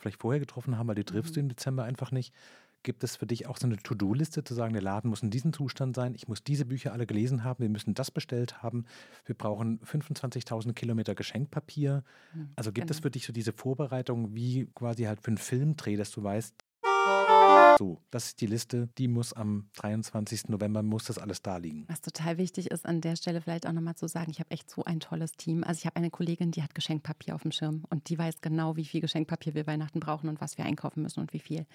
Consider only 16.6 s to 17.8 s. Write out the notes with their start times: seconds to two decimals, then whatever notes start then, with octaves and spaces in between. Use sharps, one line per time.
16.84 G4 A#4
17.06 G3
17.27 G3 A4
17.40 G4
17.48 D4
17.55 F4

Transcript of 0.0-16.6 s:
vielleicht vorher getroffen haben, weil die triffst mhm. du im Dezember einfach nicht? Gibt es für dich auch so eine To-Do-Liste, zu sagen, der Laden muss in diesem Zustand sein, ich muss diese Bücher alle gelesen haben, wir müssen das bestellt haben, wir brauchen 25.000 Kilometer Geschenkpapier. Hm, also gibt genau. es für dich so diese Vorbereitung wie quasi halt für einen Filmdreh, dass du weißt,